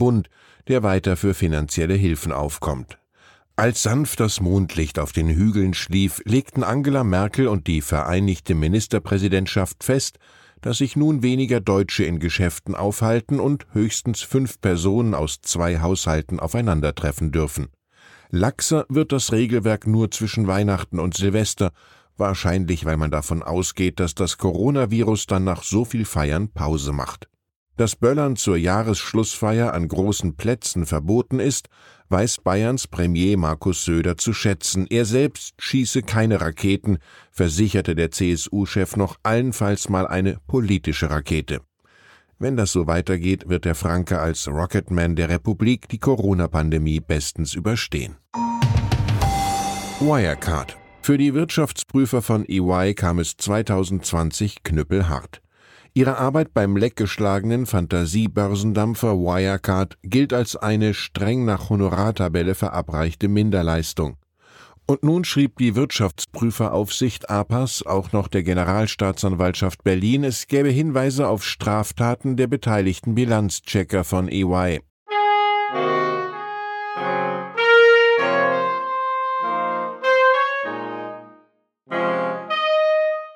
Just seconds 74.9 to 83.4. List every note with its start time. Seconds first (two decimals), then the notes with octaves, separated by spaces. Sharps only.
75.09 G#4
75.70 C3 D#3 A#3 F#4
76.33 G#4
76.94 C#3 F#3 C4
77.56 A#4
78.17 C3 F3 A#3 C#5
78.48 C5
78.79 C5
79.41 F3 A#3 D#4
80.03 C5
80.34 C#5
80.64 A#2 G#3 D#4
81.88 C3 F3 G#3 C#4
82.50 D#5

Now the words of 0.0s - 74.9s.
Bund, der weiter für finanzielle Hilfen aufkommt. Als sanft das Mondlicht auf den Hügeln schlief, legten Angela Merkel und die Vereinigte Ministerpräsidentschaft fest, dass sich nun weniger Deutsche in Geschäften aufhalten und höchstens fünf Personen aus zwei Haushalten aufeinandertreffen dürfen. Laxer wird das Regelwerk nur zwischen Weihnachten und Silvester, wahrscheinlich weil man davon ausgeht, dass das Coronavirus dann nach so viel Feiern Pause macht. Dass Böllern zur Jahresschlussfeier an großen Plätzen verboten ist, weiß Bayerns Premier Markus Söder zu schätzen. Er selbst schieße keine Raketen, versicherte der CSU-Chef noch allenfalls mal eine politische Rakete. Wenn das so weitergeht, wird der Franke als Rocketman der Republik die Corona-Pandemie bestens überstehen. Wirecard. Für die Wirtschaftsprüfer von EY kam es 2020 knüppelhart. Ihre Arbeit beim leckgeschlagenen Fantasiebörsendampfer Wirecard gilt als eine streng nach Honorartabelle verabreichte Minderleistung. Und nun schrieb die Wirtschaftsprüferaufsicht APAS auch noch der Generalstaatsanwaltschaft Berlin, es gäbe Hinweise auf Straftaten der beteiligten Bilanzchecker von EY.